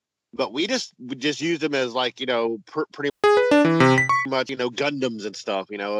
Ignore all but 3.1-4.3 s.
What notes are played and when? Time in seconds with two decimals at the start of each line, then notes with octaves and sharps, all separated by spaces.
3.24 G#4
3.37 B4
3.51 D4
3.65 E3
3.80 C3
3.98 B6
4.09 C#6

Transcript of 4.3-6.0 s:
much you know Gundams and stuff. You know,